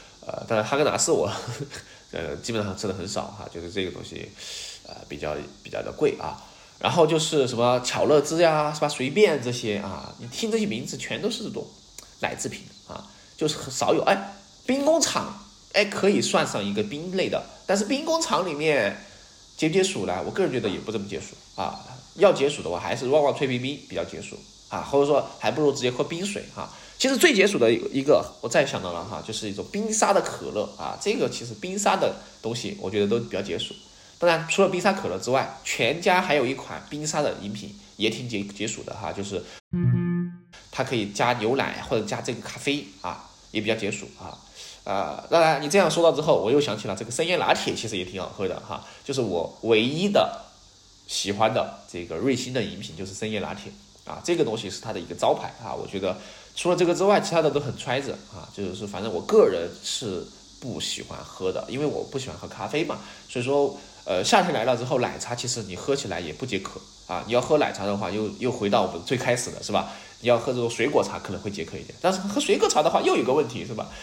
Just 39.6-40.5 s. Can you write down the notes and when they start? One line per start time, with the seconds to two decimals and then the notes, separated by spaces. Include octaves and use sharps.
39.73 F3
39.83 B2
39.93 F3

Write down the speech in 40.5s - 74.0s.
它可以加牛奶或者加这个咖啡啊，也比较解暑啊。啊，当然，你这样说到之后，我又想起了这个生椰拿铁，其实也挺好喝的哈。就是我唯一的喜欢的这个瑞幸的饮品，就是生椰拿铁啊。这个东西是它的一个招牌啊。我觉得除了这个之外，其他的都很揣着啊。就是反正我个人是不喜欢喝的，因为我不喜欢喝咖啡嘛。所以说，呃，夏天来了之后，奶茶其实你喝起来也不解渴啊。你要喝奶茶的话，又又回到我们最开始的是吧？你要喝这种水果茶可能会解渴一点，但是喝水果茶的话又有个问题是吧？